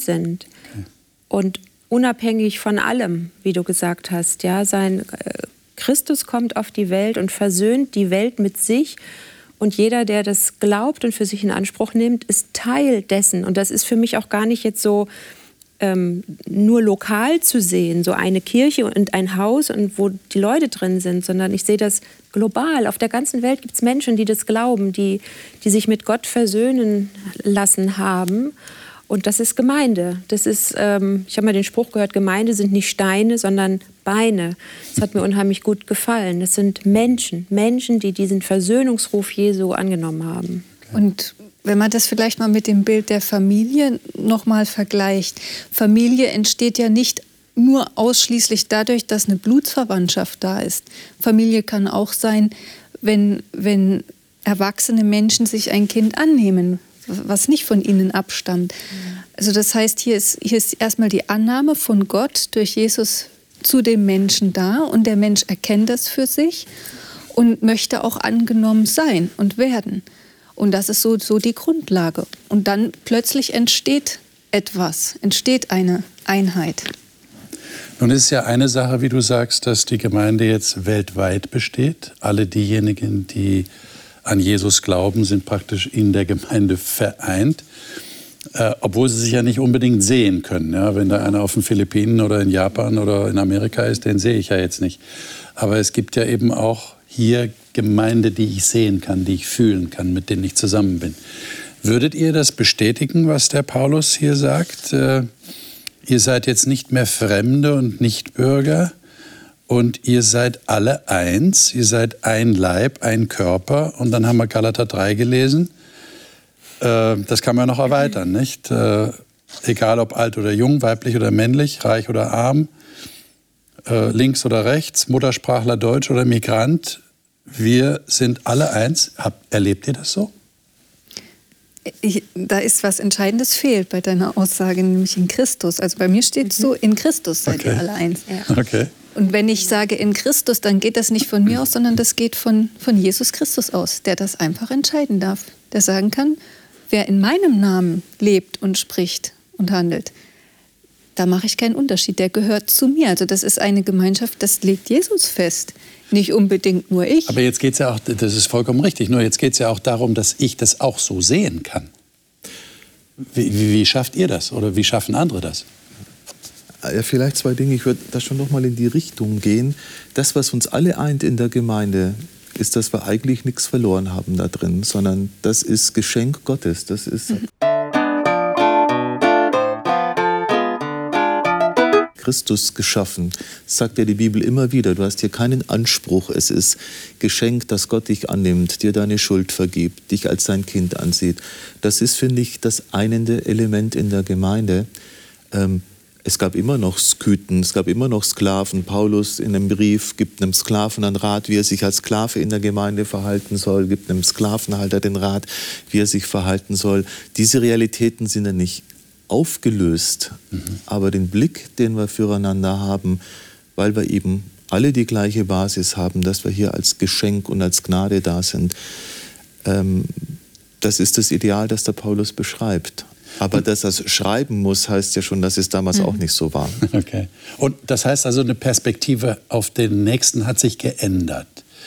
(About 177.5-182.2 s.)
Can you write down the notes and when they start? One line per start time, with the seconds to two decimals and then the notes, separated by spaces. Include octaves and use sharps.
177.62 D3 E5
177.93 G#3 B3 D4
178.25 F3 D5
178.57 A3 D4 F4
178.89 B2
179.21 A3 D4 F4
179.53 A2 C5
179.85 F3 B3 F4
180.17 F3 A4
180.49 G#3 B3 F4
180.81 D3
181.13 G#3 D4 F4
181.45 F3 D5
181.60 E5
181.77 B3 E4 B4
181.93 G#4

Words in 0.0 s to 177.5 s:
sind. Okay. Und unabhängig von allem, wie du gesagt hast, ja, sein äh, Christus kommt auf die Welt und versöhnt die Welt mit sich. Und jeder, der das glaubt und für sich in Anspruch nimmt, ist Teil dessen. Und das ist für mich auch gar nicht jetzt so, ähm, nur lokal zu sehen, so eine Kirche und ein Haus und wo die Leute drin sind, sondern ich sehe das global. Auf der ganzen Welt gibt es Menschen, die das glauben, die, die sich mit Gott versöhnen lassen haben. Und das ist Gemeinde. Das ist, ähm, ich habe mal den Spruch gehört, Gemeinde sind nicht Steine, sondern Beine. Das hat mir unheimlich gut gefallen. Das sind Menschen, Menschen, die diesen Versöhnungsruf Jesu angenommen haben. Und wenn man das vielleicht mal mit dem Bild der Familie nochmal vergleicht. Familie entsteht ja nicht nur ausschließlich dadurch, dass eine Blutsverwandtschaft da ist. Familie kann auch sein, wenn, wenn erwachsene Menschen sich ein Kind annehmen, was nicht von ihnen abstammt. Also das heißt, hier ist, hier ist erstmal die Annahme von Gott durch Jesus zu dem Menschen da und der Mensch erkennt das für sich und möchte auch angenommen sein und werden. Und das ist so, so die Grundlage. Und dann plötzlich entsteht etwas, entsteht eine Einheit. Nun ist ja eine Sache, wie du sagst, dass die Gemeinde jetzt weltweit besteht. Alle diejenigen, die an Jesus glauben, sind praktisch in der Gemeinde vereint. Äh, obwohl sie sich ja nicht unbedingt sehen können. Ja? Wenn da einer auf den Philippinen oder in Japan oder in Amerika ist, den sehe ich ja jetzt nicht. Aber es gibt ja eben auch hier Gemeinde, die ich sehen kann, die ich fühlen kann, mit denen ich zusammen bin. Würdet ihr das bestätigen, was der Paulus hier sagt? Äh, ihr seid jetzt nicht mehr Fremde und Nichtbürger und ihr seid alle eins, ihr seid ein Leib, ein Körper. Und dann haben wir Galater 3 gelesen. Äh, das kann man noch erweitern, nicht? Äh, egal ob alt oder jung, weiblich oder männlich, reich oder arm, äh, links oder rechts, Muttersprachler Deutsch oder Migrant, wir sind alle eins. Hab, erlebt ihr das so? Ich, da ist was Entscheidendes fehlt bei deiner Aussage, nämlich in Christus. Also bei mir steht mhm. so, in Christus seid okay. ihr alle eins. Ja. Okay. Und wenn ich sage in Christus, dann geht das nicht von mir aus, sondern das geht von, von Jesus Christus aus, der das einfach entscheiden darf. Der sagen kann, wer in meinem Namen lebt und spricht und handelt, da mache ich keinen Unterschied. Der gehört zu mir. Also das ist eine Gemeinschaft, das legt Jesus fest. Nicht unbedingt nur ich. Aber jetzt geht es ja auch, das ist vollkommen richtig, nur jetzt geht es ja auch darum, dass ich das auch so sehen kann. Wie, wie, wie schafft ihr das oder wie schaffen andere das? Ja, vielleicht zwei Dinge. Ich würde da schon noch mal in die Richtung gehen. Das, was uns alle eint in der Gemeinde, ist, dass wir eigentlich nichts verloren haben da drin, sondern das ist Geschenk Gottes, das ist mhm.